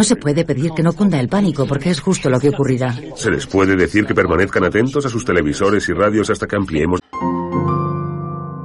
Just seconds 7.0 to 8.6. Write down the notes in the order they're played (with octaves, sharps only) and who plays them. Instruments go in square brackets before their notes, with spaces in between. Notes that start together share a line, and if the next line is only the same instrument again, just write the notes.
[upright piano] C6
F2 C3 F3 A#5
G2 D3 F3 C6
D6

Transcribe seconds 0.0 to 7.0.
No se puede pedir que no cunda el pánico, porque es justo lo que ocurrirá. ¿Se les puede decir que permanezcan atentos a sus televisores y radios hasta que ampliemos